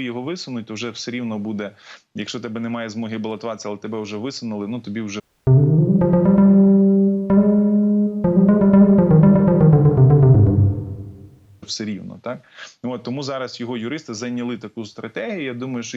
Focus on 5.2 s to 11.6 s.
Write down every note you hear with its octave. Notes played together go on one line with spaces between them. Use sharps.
C3
D3
D#3
F3
G3
F3
F3
G3
G3
G3
G#3
F3
G3
G#3
G3
G3
G#3
G3
F3
D#3
G3
G3
F3
D#3
D3
D3
C3
D3
C3
G#2
G2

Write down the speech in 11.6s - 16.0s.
все рівно. Так от тому зараз його юристи зайняли таку стратегію. Я думаю, що